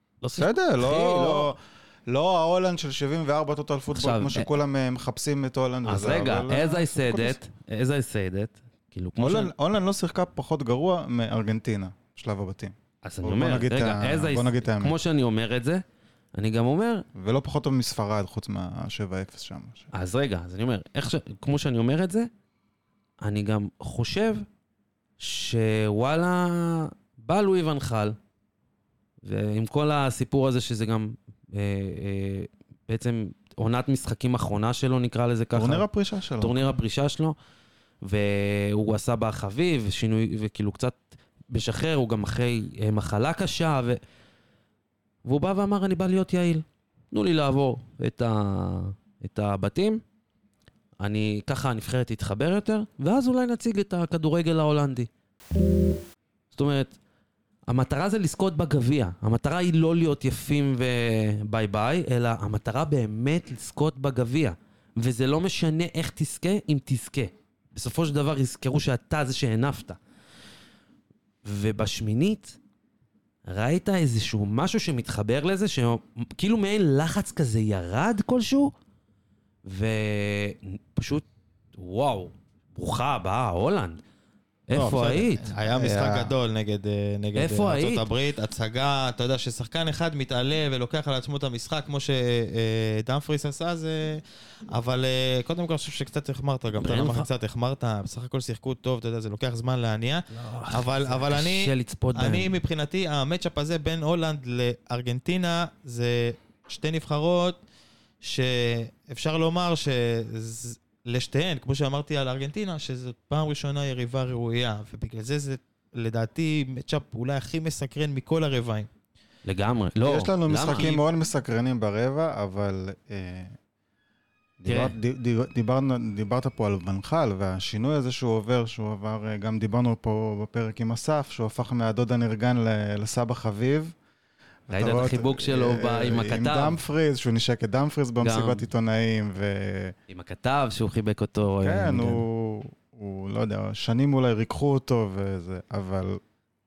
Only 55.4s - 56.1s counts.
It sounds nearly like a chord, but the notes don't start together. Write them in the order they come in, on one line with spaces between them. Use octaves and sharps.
E2 G3 F3